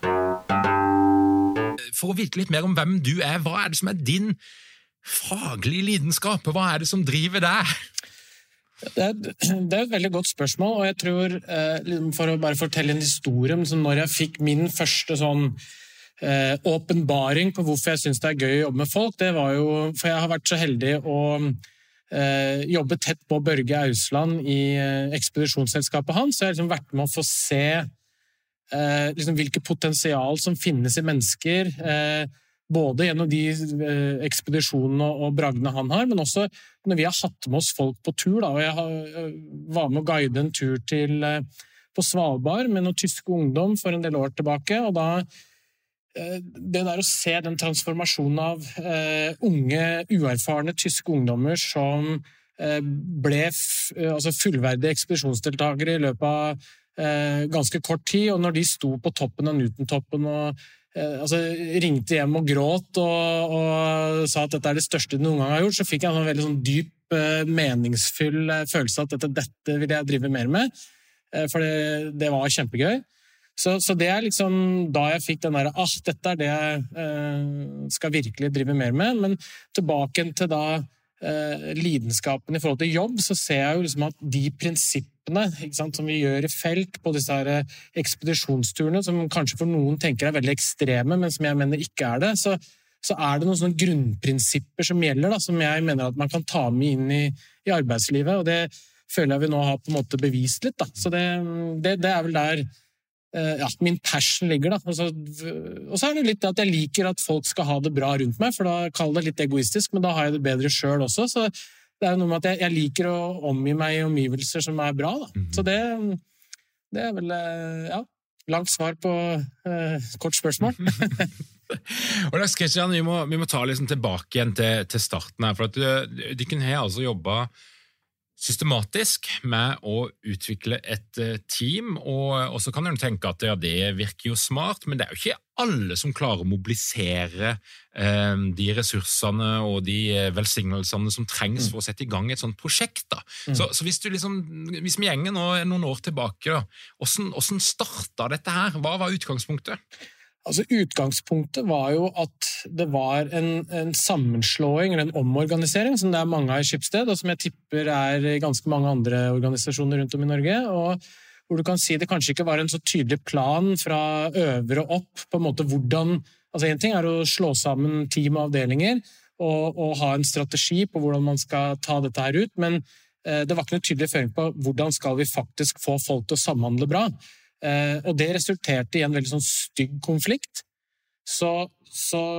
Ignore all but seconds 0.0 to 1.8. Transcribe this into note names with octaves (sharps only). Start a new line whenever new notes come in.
F#2
G2
G2
A2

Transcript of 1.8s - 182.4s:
for å vite litt mer om hvem du er, hva er det som er din faglige lidenskap? Hva er det som driver deg? Det er, det er, et veldig godt spørsmål, og jeg tror, eh, liksom for å bare fortelle en historie om når jeg fikk min første sånn Eh, åpenbaring på hvorfor jeg syns det er gøy å jobbe med folk, det var jo For jeg har vært så heldig å eh, jobbe tett på Børge Ausland i eh, ekspedisjonsselskapet hans. Så jeg har liksom vært med å få se eh, liksom hvilket potensial som finnes i mennesker. Eh, både gjennom de eh, ekspedisjonene og bragdene han har, men også når vi har hatt med oss folk på tur. Da, og jeg var med å guide en tur til, på Svalbard med noen tyske ungdom for en del år tilbake. og da det der å se den transformasjonen av uh, unge, uerfarne tyske ungdommer som uh, ble altså fullverdige ekspedisjonsdeltakere i løpet av ganske kort tid, og når de sto på toppen av Newton-toppen og altså, ringte hjem og gråt og, og, sa at dette er det største de noen gang har gjort, så fikk jeg en veldig sånn dyp, meningsfull følelse av at dette, dette vil jeg drive mer med. For det, det var kjempegøy. Så, så, det er liksom da jeg fikk den derre ah, dette er det jeg eh, skal virkelig drive mer med. Men tilbake til da eh, lidenskapen i forhold til jobb, så ser jeg jo liksom at de prinsippene sant, som vi gjør i felt på disse her eh, ekspedisjonsturene, som kanskje for noen tenker er veldig ekstreme, men som jeg mener ikke er det, så, så er det noen sånne grunnprinsipper som gjelder, da, som jeg mener at man kan ta med inn i, i arbeidslivet. og det føler jeg vi nå har på en måte bevist litt. Da. Så det, det, det er vel der ja, min passion ligger. da. Og så, og så er det litt at jeg liker at folk skal ha det bra rundt meg, for da kaller det litt egoistisk, men da har jeg det bedre sjøl også. Så det er noe med at jeg, jeg, liker å omgi meg i omgivelser som er bra. da. Mm. Så det, det, er vel eh, ja, langt svar på eh, kort spørsmål. og da, Christian, vi må, vi må ta liksom tilbake igjen til, til starten. her, for at Dere har altså jobba systematisk med å utvikle et eh, team. Og, og så kan en tenke at ja, det virker jo smart, men det er jo ikke alle som klarer å mobilisere eh, de ressursene og de eh, velsignelsene som trengs mm. for å sette i gang et sånt prosjekt. da. Mm. Så, så, hvis du liksom, hvis vi gjenger nå noen år tilbake, da, hvordan, hvordan starta dette her? Hva var utgangspunktet? Altså, utgangspunktet var jo at det var en, en, sammenslåing eller en omorganisering, som det er mange av i Skipsted, og som jeg tipper er i ganske mange andre organisasjoner rundt om i Norge. og hvor du kan si det kanskje ikke var en så tydelig plan fra øvre opp på en måte hvordan altså Én ting er å slå sammen team og avdelinger og, og, ha en strategi på hvordan man skal ta dette her ut, men eh, det var ikke noe tydelig føring på hvordan skal vi faktisk få folk til å samhandle bra. Eh, og det resulterte i en veldig sånn stygg konflikt. Så, så,